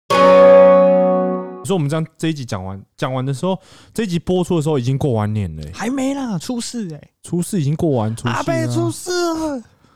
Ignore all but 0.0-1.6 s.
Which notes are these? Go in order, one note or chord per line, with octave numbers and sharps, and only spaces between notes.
F#3 B3 C#4